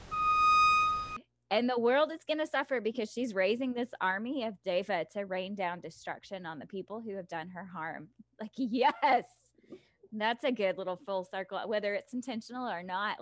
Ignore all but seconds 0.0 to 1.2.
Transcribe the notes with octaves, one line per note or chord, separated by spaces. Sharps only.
D#6